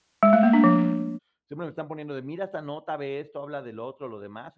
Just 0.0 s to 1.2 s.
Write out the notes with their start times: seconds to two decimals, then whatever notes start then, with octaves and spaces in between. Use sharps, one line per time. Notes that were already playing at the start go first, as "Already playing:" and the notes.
0.23 G#3
0.33 A3
0.43 A#3
0.53 D4
0.64 F3